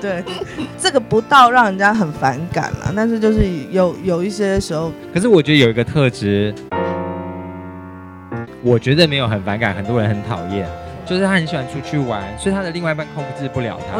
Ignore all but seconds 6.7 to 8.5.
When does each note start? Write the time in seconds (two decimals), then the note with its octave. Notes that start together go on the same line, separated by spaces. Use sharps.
6.72 F#2 F3 A#4
8.32 A#2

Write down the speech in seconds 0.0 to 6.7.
对，这个不到让人家很反感啦，但是就是有有一些时候。可是我觉得有一个特质，